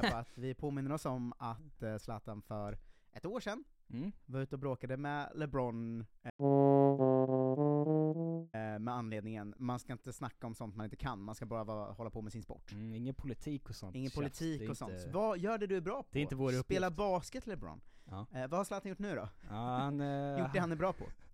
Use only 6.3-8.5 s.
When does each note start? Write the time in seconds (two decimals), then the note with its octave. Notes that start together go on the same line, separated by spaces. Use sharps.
6.41 C#3
6.99 C3
7.28 C3
7.57 D3
7.86 D#3
8.15 E3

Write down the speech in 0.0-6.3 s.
bara att vi påminner oss om att eh, Zlatan för ett år sedan Mm. var ute och bråkade med LeBron eh,